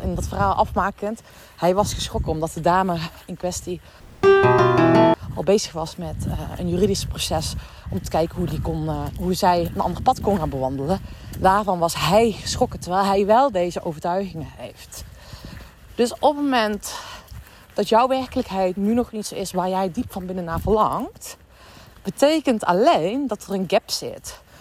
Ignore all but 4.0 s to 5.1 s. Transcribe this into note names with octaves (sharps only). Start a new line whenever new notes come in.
G4
B2
F4
E3
A3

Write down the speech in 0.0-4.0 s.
En dat verhaal afmakend, hij was geschrokken omdat de dame in kwestie